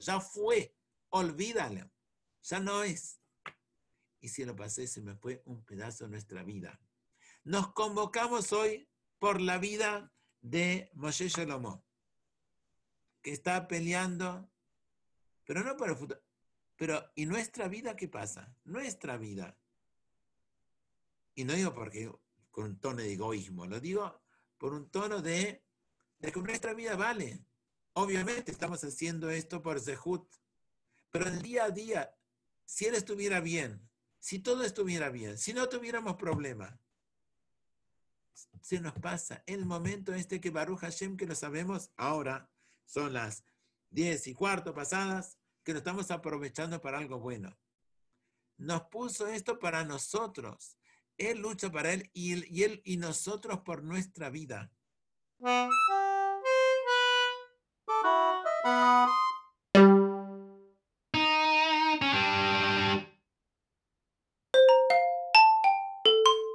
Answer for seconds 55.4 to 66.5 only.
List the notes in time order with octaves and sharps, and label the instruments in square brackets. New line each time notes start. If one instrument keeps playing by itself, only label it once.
[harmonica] B3
E6
G4
C5
B4
[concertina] A4 D6
[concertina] E4 [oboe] F#4
[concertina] D#5 [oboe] E5
[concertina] B3 F#5 B5
[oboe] D#6
[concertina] C6
[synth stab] G3 G4
[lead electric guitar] D#4
C#4
G3 D4
[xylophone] C5
A#5
F5
A5
G5
A4
C6